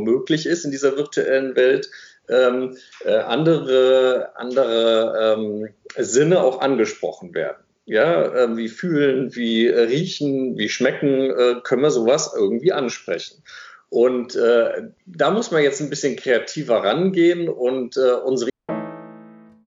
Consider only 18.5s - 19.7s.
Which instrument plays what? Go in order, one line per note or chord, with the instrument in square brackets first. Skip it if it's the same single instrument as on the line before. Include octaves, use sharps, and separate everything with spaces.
[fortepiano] E3 A3 D#4 C#5